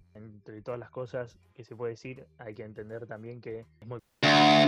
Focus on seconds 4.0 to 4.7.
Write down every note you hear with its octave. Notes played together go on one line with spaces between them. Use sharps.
D2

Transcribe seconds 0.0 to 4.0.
Entre todas las cosas que se puede decir, hay que entender también que es muy